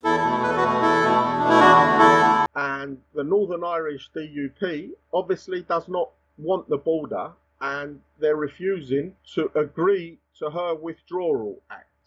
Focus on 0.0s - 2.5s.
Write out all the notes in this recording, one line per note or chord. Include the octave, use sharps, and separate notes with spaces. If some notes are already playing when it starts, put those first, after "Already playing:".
E2 E4 A4
B2 A3
E2 B4
A4
F#4 B4
B2 A3
E2 E4 A4
B2 A3
E2
B2 A3 D4
E4
E2 D4 F#4
D3 A3
E2 E4 A4
D3 A3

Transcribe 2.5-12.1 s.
And the Northern Irish DUP obviously does not want the border and they're refusing to agree to her withdrawal act.